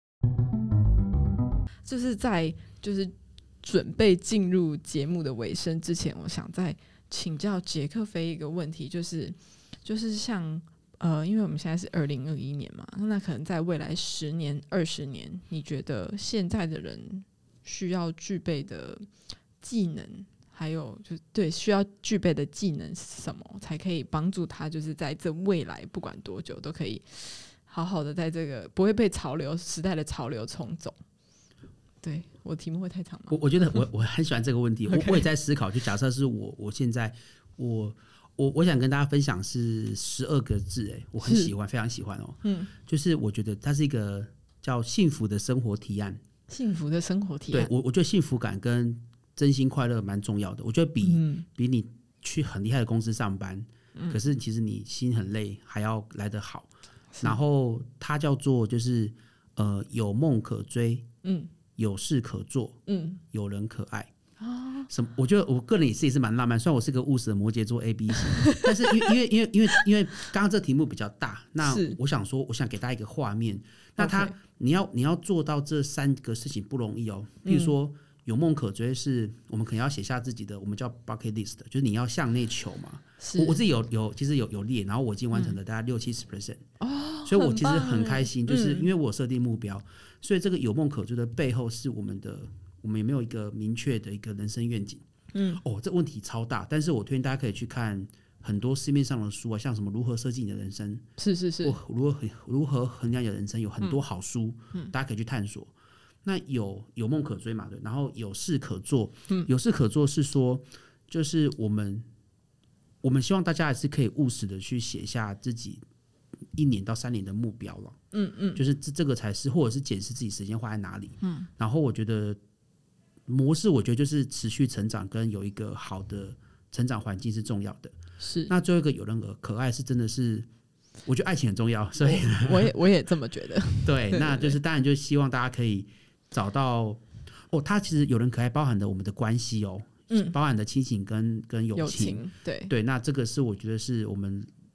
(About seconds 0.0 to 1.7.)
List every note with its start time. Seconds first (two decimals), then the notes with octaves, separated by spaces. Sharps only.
0.23 B2
0.38 B2
0.53 A3
0.71 G#2
0.85 G#1
0.98 G2
1.13 C#2
1.25 G2
1.38 B2
1.52 F#1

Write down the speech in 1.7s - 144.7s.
就是在就是准备进入节目的尾声之前，我想再请教杰克飞一个问题，就是就是像呃，因为我们现在是二零二一年嘛，那可能在未来十年、二十年，你觉得现在的人需要具备的技能？还有就是对需要具备的技能是什么，才可以帮助他，就是在这未来不管多久都可以好好的在这个不会被潮流时代的潮流冲走。对我题目会太长吗我？我觉得我我很喜欢这个问题，我我也在思考，就假设是我我现在我我我想跟大家分享是十二个字，哎，我很喜欢，非常喜欢哦，嗯，就是我觉得它是一个叫幸福的生活提案。幸福的生活提案，对我，我觉得幸福感跟真心快乐蛮重要的。我觉得比、嗯比你去很厉害的公司上班，可是其实你心很累，还要来得好。然后它叫做就是呃有梦可追，嗯有事可做，嗯有人可爱。什么？我觉得我个人也是也是蛮浪漫，虽然我是个务实的摩羯座 A B 型，但是因为因为因为因为因为刚刚这题目比较大，那我想说，我想给大家一个画面。那他你要你要做到这三个事情不容易哦。比如说、有梦可追，是我们可能要写下自己的，我们叫 bucket list，就是你要向内求嘛。我我自己有有其实有有列，然后我已经完成了大概六七十 percent 哦，所以我其实很开心，就是嗯因为我有设定目标，所以这个有梦可追的背后是我们的，我们有没有一个明确的一个人生愿景？嗯，哦，这问题超大，但是我推荐大家可以去看很多市面上的书啊，像什么如何设计你的人生，是是是，或如何衡如何衡量你的人生，有很多好书，大家可以去探索。那有有梦可追嘛？对，然后有事可做，嗯有事可做是说，就是我们我们希望大家还是可以务实的去写下自己一年到三年的目标了。嗯嗯，就是这这个才是，或者是检视自己时间花在哪里。嗯，然后我觉得模式，我觉得就是持续成长跟有一个好的成长环境是重要的。是，那最后一个有人可可爱是真的是，我觉得爱情很重要，所以我也我也这么觉得，对那就是当然就希望大家可以找到哦，它其实有人可爱包含的我们的关系哦，嗯，包含的亲情跟跟友友情，情，对，对，那这个是我觉得是我们